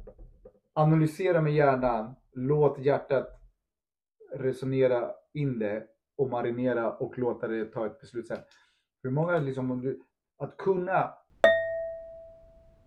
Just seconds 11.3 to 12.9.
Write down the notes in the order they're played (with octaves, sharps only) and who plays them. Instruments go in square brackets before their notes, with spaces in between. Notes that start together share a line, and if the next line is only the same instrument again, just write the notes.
[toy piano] E5